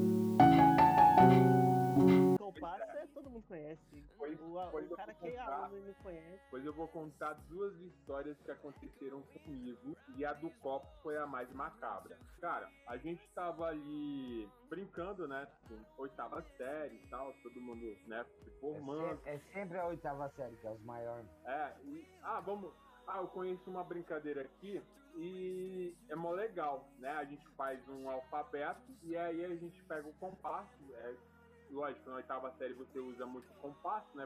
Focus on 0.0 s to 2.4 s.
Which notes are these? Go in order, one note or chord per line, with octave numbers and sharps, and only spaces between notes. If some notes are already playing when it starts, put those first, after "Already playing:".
Already playing: A2 F#3
C#3 E3 F#5
G#5
A5
G#5
C3 F#3 F#5
C#3 F#3